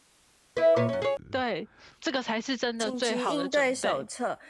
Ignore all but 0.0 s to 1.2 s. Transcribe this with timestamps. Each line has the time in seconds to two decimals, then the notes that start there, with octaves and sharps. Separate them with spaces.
0.57 E4 B4
0.76 A#2 B4 C#5
0.89 F#2 C#4
1.02 G#4 C#5